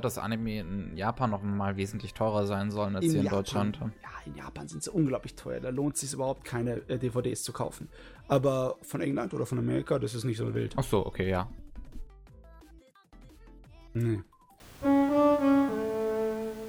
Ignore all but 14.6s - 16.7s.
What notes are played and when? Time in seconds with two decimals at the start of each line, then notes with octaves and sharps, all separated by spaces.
14.83 C#4
15.12 D4
15.42 C#4
15.72 A3